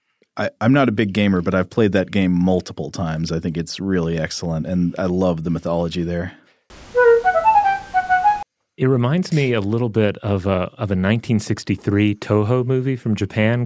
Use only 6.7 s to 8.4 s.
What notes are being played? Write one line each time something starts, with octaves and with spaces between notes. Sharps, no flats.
B4
A#4
F#5
E5
A5
G#5
G5
F#5
F#5
G#5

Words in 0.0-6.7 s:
I, I'm not a big gamer, but I've played that game multiple times. I think it's really excellent, and I love the mythology there.